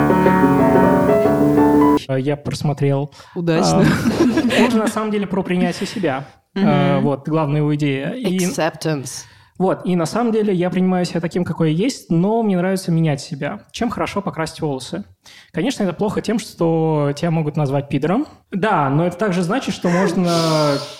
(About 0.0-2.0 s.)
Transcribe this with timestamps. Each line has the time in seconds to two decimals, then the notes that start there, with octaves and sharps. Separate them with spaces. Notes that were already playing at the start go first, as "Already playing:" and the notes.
Already playing: D2
0.10 F#3
0.26 F#3
0.42 C#3
0.59 E2 E5
0.75 F#3
0.83 D5
0.92 C#3
1.08 G#3 E5
1.25 D2
1.40 D3
1.57 D2 A5
1.74 D3
1.81 B5